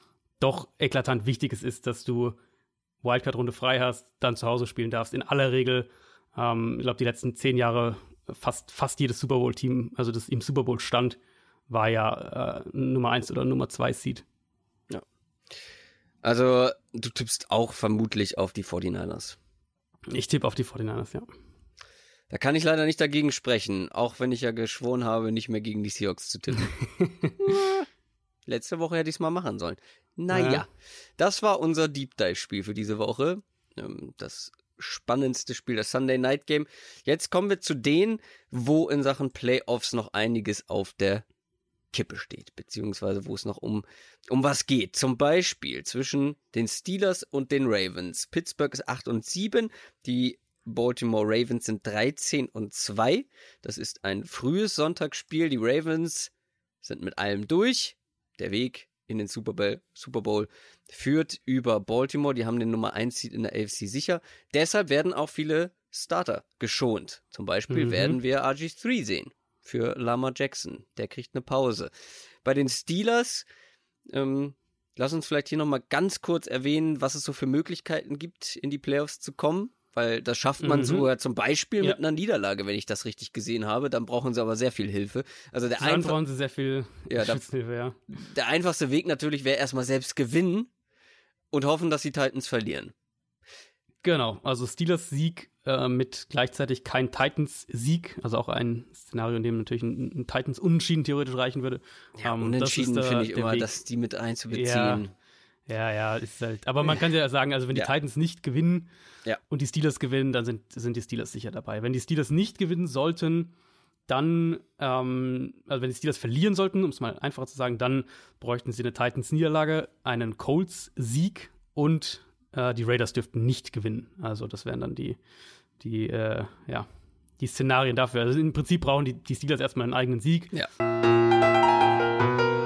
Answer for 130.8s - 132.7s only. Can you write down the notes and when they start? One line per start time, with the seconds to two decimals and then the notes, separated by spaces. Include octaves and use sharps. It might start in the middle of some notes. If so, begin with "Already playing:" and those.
Already playing: A#2 E5
131.03 A#2
131.31 G5
131.42 A#2 E5
131.54 G5
131.63 A#5
131.68 G#5
131.81 A#2 G5
132.00 A#4
132.20 B2 B4
132.38 A#4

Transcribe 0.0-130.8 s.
doch eklatant wichtig es ist, dass du Wildcard-Runde frei hast, dann zu Hause spielen darfst. In aller Regel, ähm, ich glaube, die letzten zehn Jahre fast, fast jedes Super Bowl-Team, also das im Super Bowl stand, war ja äh, Nummer eins oder Nummer zwei Seed. Ja. Also, du tippst auch vermutlich auf die 49ers. Ich tippe auf die 49ers, ja. Da kann ich leider nicht dagegen sprechen, auch wenn ich ja geschworen habe, nicht mehr gegen die Seahawks zu tippen. Letzte Woche hätte ich es mal machen sollen. Naja, ja. das war unser Deep Dive-Spiel für diese Woche. Ähm, das spannendste Spiel, das Sunday Night Game. Jetzt kommen wir zu denen, wo in Sachen Playoffs noch einiges auf der Kippe steht, beziehungsweise wo es noch um, um was geht. Zum Beispiel zwischen den Steelers und den Ravens. Pittsburgh ist 8 und 7, die Baltimore Ravens sind 13 und 2. Das ist ein frühes Sonntagsspiel. Die Ravens sind mit allem durch. Der Weg in den Super Bowl, Super Bowl führt über Baltimore. Die haben den Nummer 1 Seed in der AFC sicher. Deshalb werden auch viele Starter geschont. Zum Beispiel mhm. werden wir RG3 sehen für Lama Jackson. Der kriegt eine Pause. Bei den Steelers, ähm, lass uns vielleicht hier nochmal ganz kurz erwähnen, was es so für Möglichkeiten gibt, in die Playoffs zu kommen weil das schafft man mhm. sogar zum Beispiel ja. mit einer Niederlage, wenn ich das richtig gesehen habe. Dann brauchen sie aber sehr viel Hilfe. Also der Dann brauchen sie sehr viel ja, da, Hilfe, ja. Der einfachste Weg natürlich wäre erstmal selbst gewinnen und hoffen, dass die Titans verlieren. Genau, also Steelers Sieg äh, mit gleichzeitig kein Titans Sieg, also auch ein Szenario, in dem natürlich ein, ein Titans Unentschieden theoretisch reichen würde. Ja, ähm, Unentschieden finde ich immer, Weg. dass die mit einzubeziehen. Ja. Ja, ja, ist halt. Aber man kann ja sagen, also wenn die ja. Titans nicht gewinnen ja. und die Steelers gewinnen, dann sind, sind die Steelers sicher dabei. Wenn die Steelers nicht gewinnen sollten, dann, ähm, also wenn die Steelers verlieren sollten, um es mal einfacher zu sagen, dann bräuchten sie eine Titans-Niederlage, einen Colts-Sieg und äh, die Raiders dürften nicht gewinnen. Also das wären dann die, die, äh, ja, die Szenarien dafür. Also im Prinzip brauchen die, die Steelers erstmal einen eigenen Sieg ja.